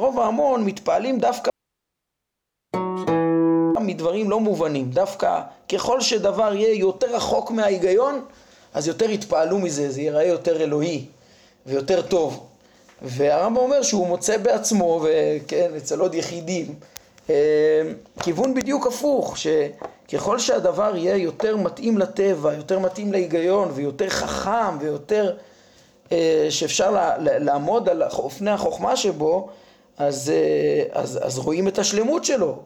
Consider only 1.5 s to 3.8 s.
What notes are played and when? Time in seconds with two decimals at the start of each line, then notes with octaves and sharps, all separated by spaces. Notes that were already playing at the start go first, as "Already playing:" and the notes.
2.74 F#3
3.07 E3